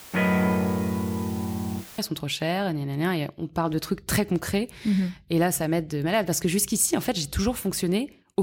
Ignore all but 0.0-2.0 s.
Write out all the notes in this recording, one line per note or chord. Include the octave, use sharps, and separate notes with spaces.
F#2 A2 F#3 A#4 B4 D#5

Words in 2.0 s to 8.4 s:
ils sont trop chers. Et on parle de trucs très concrets. Mhm. Et là, ça m'aide de malade parce que jusqu'ici, en fait, j'ai toujours fonctionné au